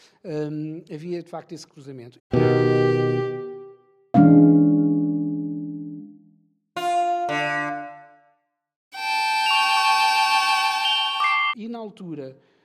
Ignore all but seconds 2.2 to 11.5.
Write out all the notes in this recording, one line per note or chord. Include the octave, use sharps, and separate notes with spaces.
B2 D#3 G4
E3 G#3 C#4 D4 F5
F4
D3
G5 A5
C#6 F7
C#6
F7 G7
D6 C7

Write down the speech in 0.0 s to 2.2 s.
um, havia de facto esse cruzamento.